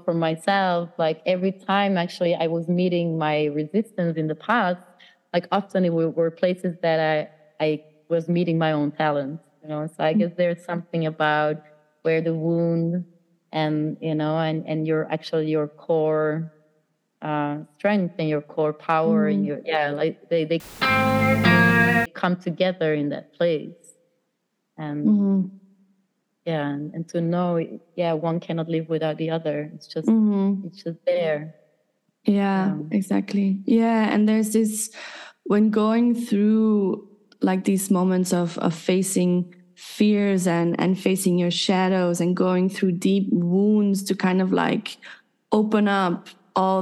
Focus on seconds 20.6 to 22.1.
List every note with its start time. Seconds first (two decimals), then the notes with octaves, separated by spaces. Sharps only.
20.83 G#1 A3 C4
21.45 F3 A#3